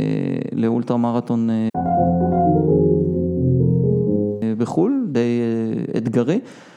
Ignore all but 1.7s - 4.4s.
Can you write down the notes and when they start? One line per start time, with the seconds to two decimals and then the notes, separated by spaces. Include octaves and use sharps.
1.74 F2 F#5
1.86 F5
1.97 F2 F#5
2.20 F#3 F#5
2.32 F5
2.44 D#3
2.55 A#4
2.67 F2 G#4
2.90 F#3
3.14 F2
3.36 F1
3.60 F3 A#4
3.83 G#3
4.07 G#2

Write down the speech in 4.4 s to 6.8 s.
בחו"ל, די אה, אתגרי,